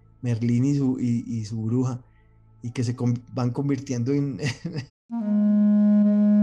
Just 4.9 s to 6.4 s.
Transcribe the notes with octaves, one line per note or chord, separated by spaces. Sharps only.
A#3
G#3
G#3